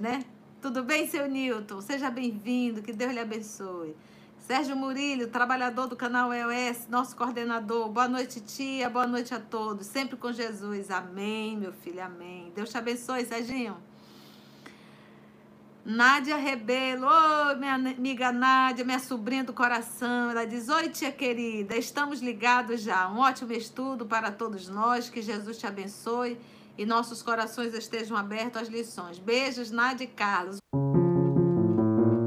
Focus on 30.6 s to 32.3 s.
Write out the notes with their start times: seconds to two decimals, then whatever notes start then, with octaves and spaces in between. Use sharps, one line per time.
30.73 C#3
30.94 F3
31.15 C#3
31.36 F3
31.56 A2
31.78 A2
31.97 A#2